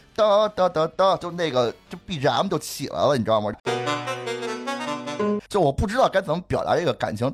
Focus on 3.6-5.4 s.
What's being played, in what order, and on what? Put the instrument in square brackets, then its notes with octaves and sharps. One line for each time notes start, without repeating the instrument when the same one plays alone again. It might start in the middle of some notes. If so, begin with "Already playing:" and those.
[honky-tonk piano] B2 B3 [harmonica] A#3
[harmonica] D3 D4
C4
A#3
A#3
A3
C#4
D#4
D3 D4
D3 D4
[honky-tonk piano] G#3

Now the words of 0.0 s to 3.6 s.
哒哒哒哒，就那个就 BGM 就起来了，你知道吗？